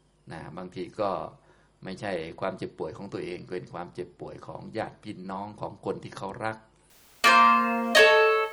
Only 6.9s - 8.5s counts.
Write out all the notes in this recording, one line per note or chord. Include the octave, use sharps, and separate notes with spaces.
A#3 F4 C5
A4 C#5 D#5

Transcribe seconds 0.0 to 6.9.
นะบางทีก็ไม่ใช่ความเจ็บป่วยของตัวเองเป็นความเจ็บป่วยของญาติพี่น้องของคนที่เขารัก